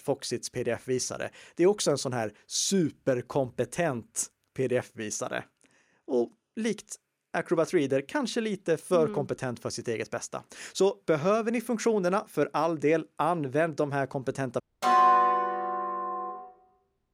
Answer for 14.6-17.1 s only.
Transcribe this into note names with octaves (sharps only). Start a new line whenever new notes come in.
G3 B3 F4 F#4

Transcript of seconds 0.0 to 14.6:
Foxits pdf-visare, det är också en sån här superkompetent pdf-visare. Och likt Acrobat Reader kanske lite för mm. kompetent för sitt eget bästa. Så behöver ni funktionerna, för all del, använd de här kompetenta